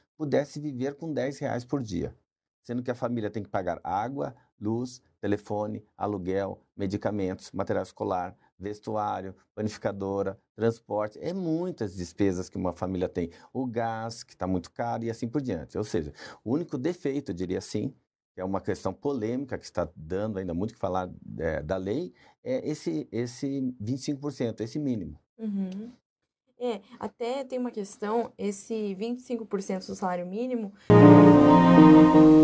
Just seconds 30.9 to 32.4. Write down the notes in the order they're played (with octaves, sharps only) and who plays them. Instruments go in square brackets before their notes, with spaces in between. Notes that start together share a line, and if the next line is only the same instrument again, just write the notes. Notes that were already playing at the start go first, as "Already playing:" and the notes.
Already playing: [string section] A#2 F3 G#3 D#4
[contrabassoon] D3
[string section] F3 C4 D#4
[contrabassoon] D#3
D#3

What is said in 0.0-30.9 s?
pudesse viver com 10 reais por dia. Sendo que a família tem que pagar água, luz, telefone, aluguel, medicamentos, material escolar, vestuário, panificadora, transporte, é muitas despesas que uma família tem. O gás, que está muito caro, e assim por diante. Ou seja, o único defeito, eu diria assim, que é uma questão polêmica que está dando ainda muito que falar é, da lei, é esse, esse 25%, esse mínimo. Uhum. É, até tem uma questão, esse 25% do salário mínimo,